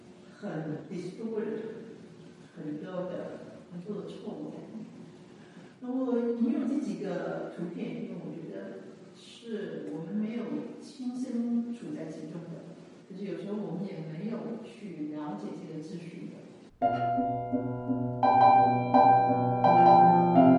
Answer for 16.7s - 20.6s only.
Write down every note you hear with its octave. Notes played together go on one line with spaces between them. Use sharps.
B2 F5
B2
B2
B2
B2 G5
G5
B2
B2 G5
B2
F3 G5
G5
F3
C3 F5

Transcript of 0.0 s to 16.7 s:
很 distorted，很多的很多的错误。那我引用这几个图片，因为我觉得是我们没有亲身处在其中的，可是有时候我们也没有去了解这个资讯的。